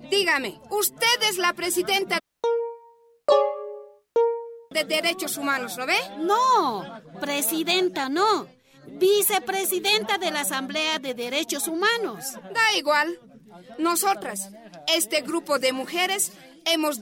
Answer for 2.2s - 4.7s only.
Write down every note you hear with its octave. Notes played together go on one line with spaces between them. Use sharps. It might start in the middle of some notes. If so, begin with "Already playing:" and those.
A#4
G#4 C#5 D5
A#4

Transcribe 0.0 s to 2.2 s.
Dígame, usted es la presidenta